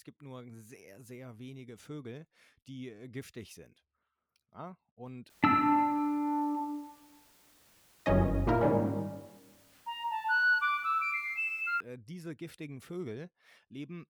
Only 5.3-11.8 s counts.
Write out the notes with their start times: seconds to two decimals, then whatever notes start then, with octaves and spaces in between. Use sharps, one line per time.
5.44 D4 E6
8.06 G1 F#2 E3 C#4 D#5
8.47 A#2 A#3 D#4 E4 A#4
8.61 G#2 D#3 G3 C#4
9.86 A#5
10.11 A5
10.29 F#6
10.61 D6
10.84 E6
11.01 D7
11.14 C7
11.37 E7
11.67 F6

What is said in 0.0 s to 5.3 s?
gibt nur sehr, sehr wenige Vögel, die äh, giftig sind. Ja? Und